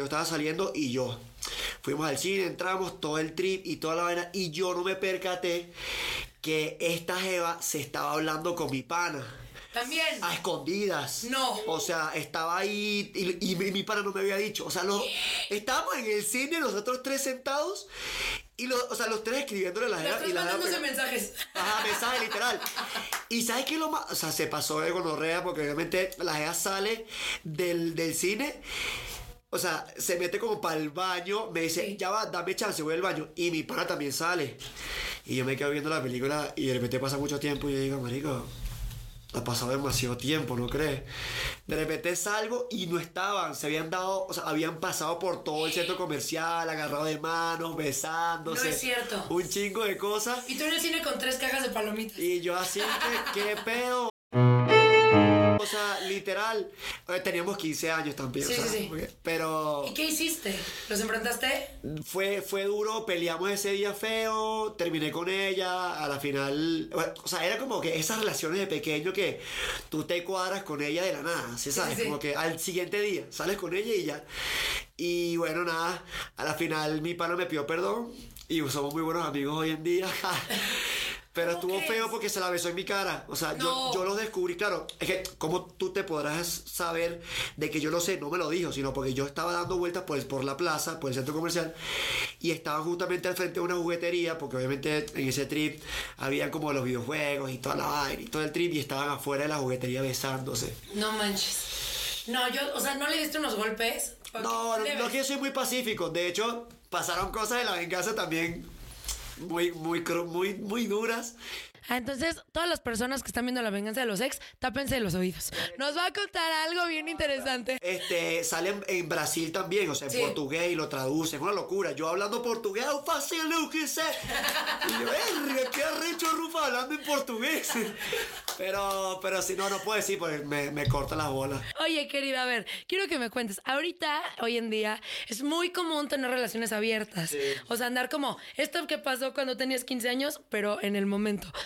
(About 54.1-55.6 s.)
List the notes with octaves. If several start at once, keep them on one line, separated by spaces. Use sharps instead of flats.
B2
A4
G#2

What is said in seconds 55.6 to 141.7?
O sea, literal. eh, Teníamos 15 años también. Sí, o sea, sí, sí. Pero ¿Y qué hiciste? ¿Los enfrentaste? fue, fue duro, peleamos ese día feo, terminé con ella, a la final, bueno, o sea, era como que esas relaciones de pequeño que tú te cuadras con ella de la nada, ¿sí sabes? sí, sí. Como que al siguiente día sales con ella y ya. Y bueno, nada, a la final mi pana me pidió perdón y somos muy buenos amigos hoy en día. Pero ¿Cómo estuvo feo porque se la besó en mi cara. O sea, No. yo, yo lo descubrí, claro. Es que, ¿cómo tú te podrás saber de que yo lo sé? No me lo dijo, sino porque yo estaba dando vueltas por, por la plaza, por el centro comercial, y estaba justamente al frente de una juguetería, porque obviamente en ese trip habían como los videojuegos y toda la vaina y todo el trip, y estaban afuera de la juguetería besándose. No manches. No, yo, o sea, ¿no le diste unos golpes? No, no, no es que yo soy muy pacífico. De hecho, pasaron cosas de la venganza también muy, muy, muy, muy duras. Ah, entonces, todas las personas que están viendo la venganza de los ex, tápense los oídos. Nos va a contar algo bien interesante. Este, sale en, en Brasil también, o sea, en Sí. portugués y lo traduce, es una locura. Yo hablando portugués, "Eu fácil lo que sé. Y yo, qué arrecho Rufa hablando en portugués. Pero, pero si no, no puedo decir porque me, me corta la bola. Oye, querida, a ver, quiero que me cuentes. Ahorita, hoy en día, es muy común tener relaciones abiertas. O sea, andar como esto que pasó cuando tenías 15 años, pero en el momento.